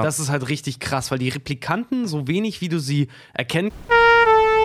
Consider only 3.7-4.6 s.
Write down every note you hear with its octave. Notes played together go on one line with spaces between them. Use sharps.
A#4
A4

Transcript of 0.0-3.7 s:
Und das ist halt richtig krass, weil die Replikanten, so wenig wie du sie erkennen